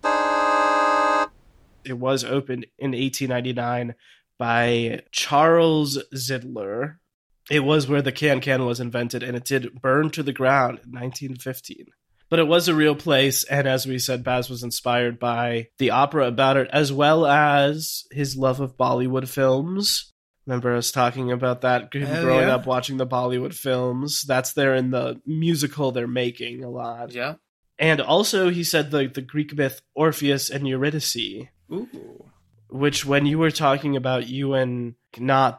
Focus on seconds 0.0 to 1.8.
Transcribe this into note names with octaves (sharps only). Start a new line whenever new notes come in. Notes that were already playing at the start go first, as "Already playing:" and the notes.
D4 D#4 G#4 C5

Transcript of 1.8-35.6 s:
It was opened in 1899 by Charles Zidler. It was where the can can was invented, and it did burn to the ground in 1915. But it was a real place, and as we said, Baz was inspired by the opera about it, as well as his love of Bollywood films. Remember us talking about that him Oh, growing yeah. up watching the Bollywood films. That's there in the musical they're making a lot. Yeah. And also, he said the, the Greek myth Orpheus and Eurydice Ooh. which when you were talking about Ewan not